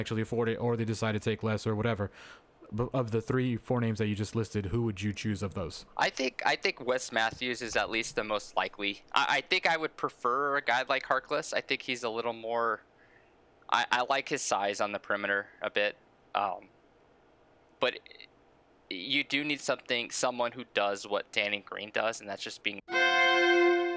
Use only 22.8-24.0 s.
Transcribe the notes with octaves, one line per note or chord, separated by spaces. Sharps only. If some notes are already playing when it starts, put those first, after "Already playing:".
F4 C5 F#5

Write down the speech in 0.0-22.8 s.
actually afford it, or they decide to take less or whatever, of the three, four names that you just listed, who would you choose of those? I think I think Wes Matthews is at least the most likely. I, I think I would prefer a guy like Harkless. I think he's a little more. I, I like his size on the perimeter a bit, um, but you do need something, someone who does what Danny Green does, and that's just being